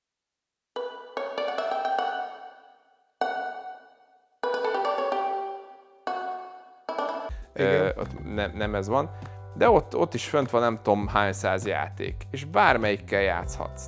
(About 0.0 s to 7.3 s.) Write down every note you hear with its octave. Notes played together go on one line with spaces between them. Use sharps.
B4
C#5
D5
F#5
E5
G5
G5
F#5
F#5
B4
B4
A4
G4
D5
C#5
G4
F#4
E4
D4
E4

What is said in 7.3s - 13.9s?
ö, ott ne, nem ez van, de ott, ott is fönt van nem tudom hány száz játék, és bármelyikkel játszhatsz.